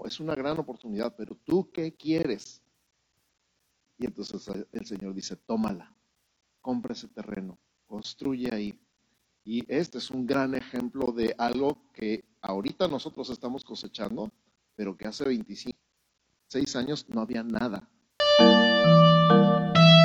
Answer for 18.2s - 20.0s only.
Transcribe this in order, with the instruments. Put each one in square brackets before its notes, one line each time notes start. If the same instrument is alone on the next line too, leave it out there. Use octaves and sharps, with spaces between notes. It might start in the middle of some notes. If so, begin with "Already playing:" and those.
Already playing: [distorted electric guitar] D5
[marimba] G3 A#3 E4 A#4
E3
G3 A#3 E4 A#4
[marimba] E3 [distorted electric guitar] E5